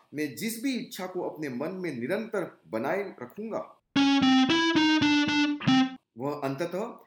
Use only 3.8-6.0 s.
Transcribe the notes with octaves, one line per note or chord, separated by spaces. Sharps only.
C#4
C4
E4
D#4
D4
D4
C4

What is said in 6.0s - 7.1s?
वह अंततः